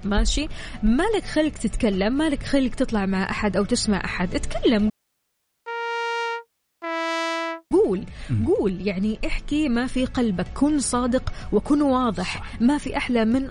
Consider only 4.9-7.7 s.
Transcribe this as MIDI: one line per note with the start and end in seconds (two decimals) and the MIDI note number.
5.68 6.37 70
6.83 7.55 64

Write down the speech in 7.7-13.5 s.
قول قول. يعني احكي ما في قلبك كن صادق وكن واضح. ما في أحلى من